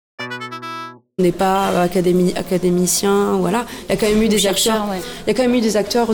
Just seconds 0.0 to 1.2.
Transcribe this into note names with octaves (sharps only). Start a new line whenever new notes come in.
B2 D5
B4
A4
E4
E4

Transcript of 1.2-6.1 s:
n'est pas académi- académicien, voilà. Il y a quand même eu des acteurs, ouais. il y a quand même eu des acteurs